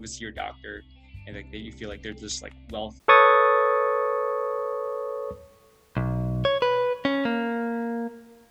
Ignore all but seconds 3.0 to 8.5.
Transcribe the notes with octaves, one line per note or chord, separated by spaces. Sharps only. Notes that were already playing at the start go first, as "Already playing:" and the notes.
A4 B4 C#5 C#6 D#6 A6
B1
C#5
B4
C#4
A#3